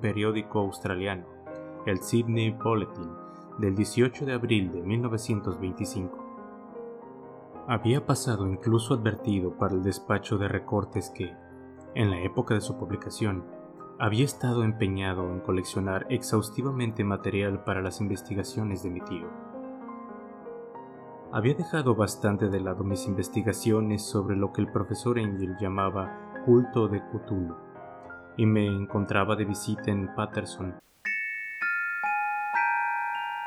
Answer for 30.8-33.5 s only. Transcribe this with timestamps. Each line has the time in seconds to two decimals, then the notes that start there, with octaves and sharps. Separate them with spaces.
31.05 A6 A#6 C#7 E7
31.61 F6 A6 D#7
32.04 G#5 D#7
32.53 A5 A#5 G6 B6 D7 D#7
33.15 F7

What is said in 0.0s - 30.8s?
periódico australiano, el Sydney Bulletin, del 18 de abril de 1925. Había pasado incluso advertido para el despacho de recortes que, en la época de su publicación, había estado empeñado en coleccionar exhaustivamente material para las investigaciones de mi tío. Había dejado bastante de lado mis investigaciones sobre lo que el profesor Angel llamaba culto de Cthulhu, y me encontraba de visita en Patterson,